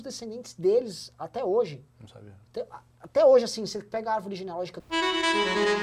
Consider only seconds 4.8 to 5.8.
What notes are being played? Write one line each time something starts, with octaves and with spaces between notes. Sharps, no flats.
E4
F#4
E4
E4
G#3
F#3
G#3
G#3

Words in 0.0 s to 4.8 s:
descendentes deles até hoje. Não sabia. Até, até hoje, assim, você pega a árvore genealógica